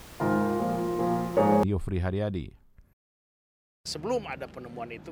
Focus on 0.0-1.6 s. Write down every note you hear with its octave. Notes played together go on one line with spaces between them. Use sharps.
G#2 D#3 F4 A#4
A#2 F3
A#2 F3
G#2 F3 G#4 C#5